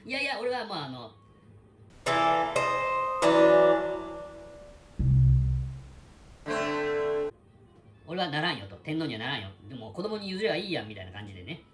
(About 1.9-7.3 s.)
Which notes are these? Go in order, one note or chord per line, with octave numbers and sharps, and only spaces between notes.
A#2 E3 A#3 A4
C5 D#5
E3 F#3 C#4 D4
C2
D3 A3 C4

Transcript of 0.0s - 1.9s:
いやいや、俺はもうあの、